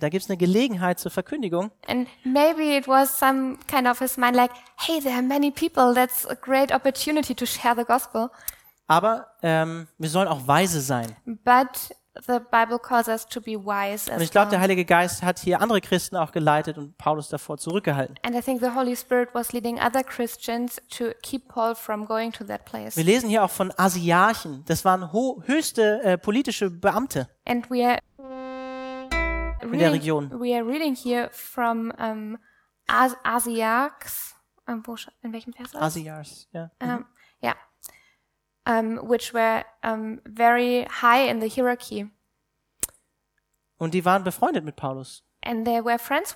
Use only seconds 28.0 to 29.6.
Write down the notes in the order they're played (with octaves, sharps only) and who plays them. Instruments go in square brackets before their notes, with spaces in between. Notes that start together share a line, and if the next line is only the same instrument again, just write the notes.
[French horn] C4
[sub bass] A1 [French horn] G3 [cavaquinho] E4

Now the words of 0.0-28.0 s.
da gibt es eine Gelegenheit zur Verkündigung. And maybe it was some kind of his mind like, hey, there are many people. That's a great opportunity to share the gospel. Aber ähm, wir sollen auch weise sein. But the Bible calls us to be wise Und ich glaube, der. Heilige Geist hat hier andere Christen auch geleitet und Paulus davor zurückgehalten. And I think the Holy Spirit was leading other Christians to keep Paul from going to that place. Wir lesen hier auch von Asiarchen. Das waren höchste äh, politische Beamte. And we are